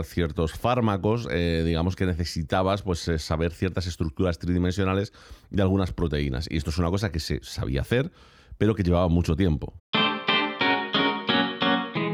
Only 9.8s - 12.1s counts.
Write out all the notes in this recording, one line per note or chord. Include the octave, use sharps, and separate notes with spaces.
A3 D4 G4 C5
A3 D4 G4 C5
G#3 C#4 F#4 A#4
G#3 C#4 F#4 A#4
F#3 A#3 C#4 F#4
F#3 A#3 C#4 F#4
E3 G#3